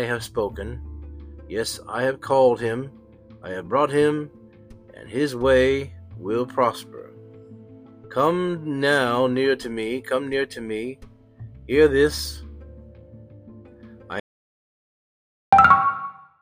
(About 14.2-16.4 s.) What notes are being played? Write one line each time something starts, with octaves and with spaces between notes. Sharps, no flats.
G5
E6
F6
C#6